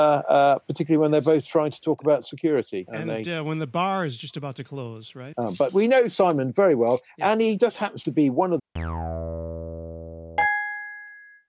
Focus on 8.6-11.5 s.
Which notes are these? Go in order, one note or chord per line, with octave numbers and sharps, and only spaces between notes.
E2
G#5 G#6 C7